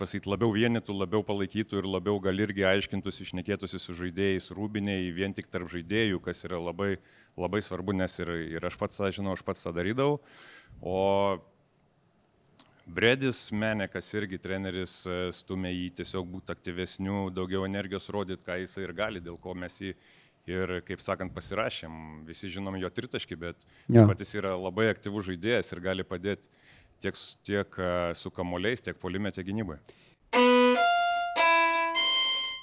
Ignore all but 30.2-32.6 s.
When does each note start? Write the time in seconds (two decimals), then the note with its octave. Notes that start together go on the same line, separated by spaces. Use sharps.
30.34 B3
30.77 F5
31.36 E4
31.96 C6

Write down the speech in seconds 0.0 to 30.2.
pasakyti, labiau vienytų, labiau palaikytų ir labiau gal irgi aiškintųsi, išnekėtųsi su žaidėjais, rūbiniai, vien tik tarp žaidėjų, kas yra labai, labai svarbu, nes ir, ir aš pats tą žinau, aš pats tą darydavau. O Bredis Menekas irgi treneris e, stumė jį tiesiog būti aktyvesniu, daugiau energijos rodyti, ką jisai ir gali, dėl ko mes jį ir, kaip sakant, pasirašėm. Visi žinom jo tritaškį, bet ja. patys yra labai aktyvus žaidėjas ir gali padėti tiek, tiek e, su kamuoliais, tiek polime, tiek gynyboje.